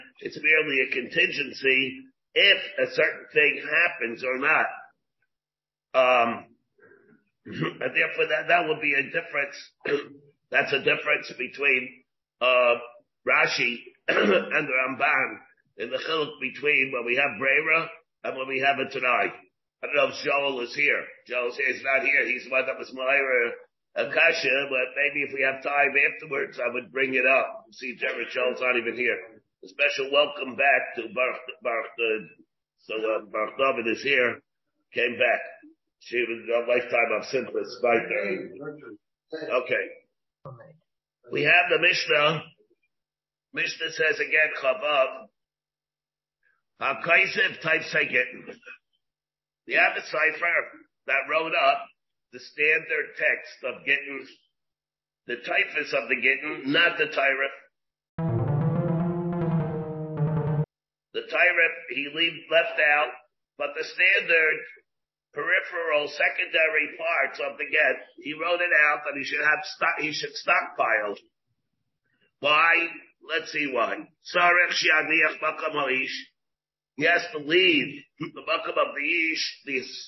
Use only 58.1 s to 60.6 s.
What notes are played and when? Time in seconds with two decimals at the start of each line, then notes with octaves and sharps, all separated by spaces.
58.18 E3
58.29 A#2
58.38 C3
58.48 D3
58.61 E3
58.75 F3
58.88 E3
59.00 F3
59.32 F3
59.41 E3
59.51 E3
59.60 D#3
60.17 D3
60.27 D#3
60.37 D3
60.47 D#3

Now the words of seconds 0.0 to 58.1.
it's merely a contingency if a certain thing happens or not. Um, and therefore that, that would be a difference. That's a difference between, uh, Rashi and the Ramban in the chiluk between when we have Brera and when we have it tonight. I don't know if Joel is here. Joel says he's not here. He's the one that was Myra Akasha, but maybe if we have time afterwards, I would bring it up. See, Jared Joel's not even here. A special welcome back to Baruch, Baruch, so, uh, Baruch David is here, came back. She was a lifetime of sinless fighter. Okay. We have the Mishnah. Mishnah says again, Chavav. HaKaisiv type Gittin. The Abbot Cipher that wrote up the standard text of Gittin, the typhus of the Gittin, not the Tyrif.